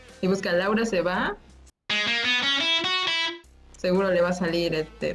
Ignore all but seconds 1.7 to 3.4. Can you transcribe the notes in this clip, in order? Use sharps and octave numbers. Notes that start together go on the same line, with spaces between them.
G#3
A#3
B3
C#4
E4
F#4
E4